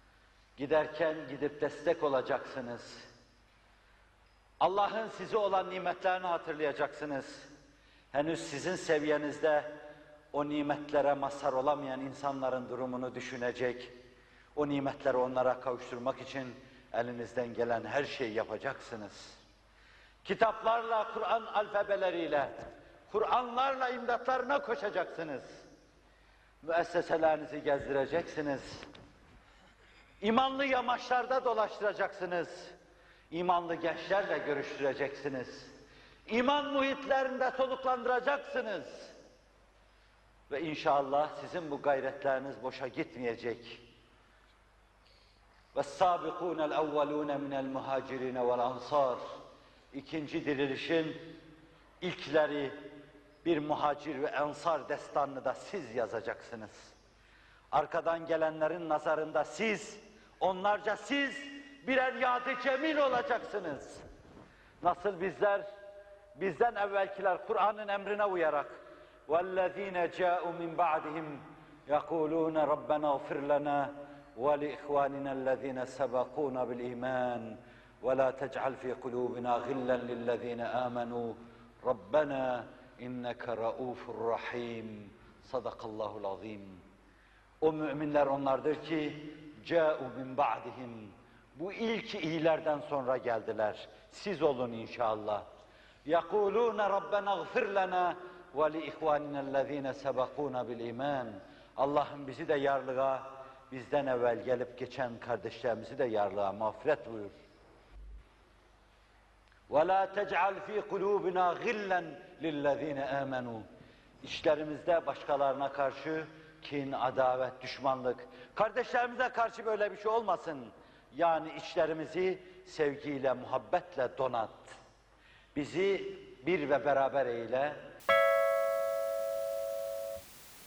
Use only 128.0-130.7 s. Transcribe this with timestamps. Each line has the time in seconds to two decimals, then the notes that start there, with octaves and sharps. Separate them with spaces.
128.09 C#5 E5 C#6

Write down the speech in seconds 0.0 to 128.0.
Giderken gidip destek olacaksınız. Allah'ın size olan nimetlerini hatırlayacaksınız. Henüz sizin seviyenizde o nimetlere mazhar olamayan insanların durumunu düşünecek, o nimetleri onlara kavuşturmak için elinizden gelen her şeyi yapacaksınız. Kitaplarla, Kur'an alfabeleriyle, Kur'anlarla imdatlarına koşacaksınız. Müesseselerinizi gezdireceksiniz. İmanlı yamaçlarda dolaştıracaksınız. İmanlı gençlerle görüştüreceksiniz. İman muhitlerinde soluklandıracaksınız. Ve inşallah sizin bu gayretleriniz boşa gitmeyecek. وَالسَّابِقُونَ الْاَوَّلُونَ مِنَ الْمُهَاجِرِينَ وَالْاَنْصَارِ İkinci dirilişin ilkleri bir muhacir ve ensar destanını da siz yazacaksınız. Arkadan gelenlerin nazarında siz, onlarca siz birer yadı cemil olacaksınız. Nasıl bizler, bizden evvelkiler Kur'an'ın emrine uyarak وَالَّذ۪ينَ جَاءُوا مِنْ بَعْدِهِمْ يَقُولُونَ رَبَّنَا اغْفِرْ لَنَا وَلِإِخْوَانِنَا الَّذ۪ينَ سَبَقُونَ بِالْإِيمَانِ وَلَا تَجْعَلْ فِي قُلُوبِنَا غِلًّا لِلَّذ۪ينَ آمَنُوا رَبَّنَا اِنَّكَ رَؤُوفٌ رَحِيمٌ Sadakallahul azim. O müminler onlardır ki ca'u min ba'dihim. Bu ilk iyilerden sonra geldiler. Siz olun inşallah. Yakuluna Rabbena gfir lana ve li ihvaninellezine sebekuna bil iman. Allah'ım bizi de yarlığa, bizden evvel gelip geçen kardeşlerimizi de yarlığa mağfiret buyur. Ve la tec'al fi kulubina gillen lillezine amenu. İşlerimizde başkalarına karşı kin, adavet, düşmanlık, kardeşlerimize karşı böyle bir şey olmasın. Yani içlerimizi sevgiyle, muhabbetle donat. Bizi bir ve beraber eyle,